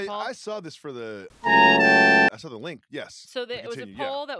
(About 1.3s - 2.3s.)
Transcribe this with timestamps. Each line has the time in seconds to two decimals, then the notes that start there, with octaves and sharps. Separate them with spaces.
1.45 C#2 C#3 F#3 A3 G#5 A#5
1.79 G5 A5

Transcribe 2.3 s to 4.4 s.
I saw the link. Yes. So the, it was a continue, yeah. pole that